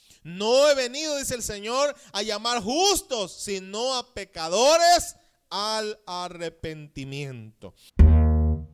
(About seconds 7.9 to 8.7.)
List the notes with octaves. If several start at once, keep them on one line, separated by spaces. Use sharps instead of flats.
D#2